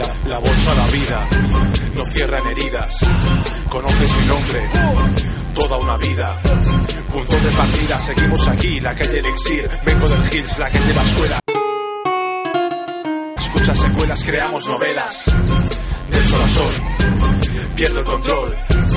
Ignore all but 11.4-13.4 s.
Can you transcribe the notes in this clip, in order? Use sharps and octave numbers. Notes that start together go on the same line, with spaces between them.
A4
G#4
F#4
E4
F4
F4
F4
D#4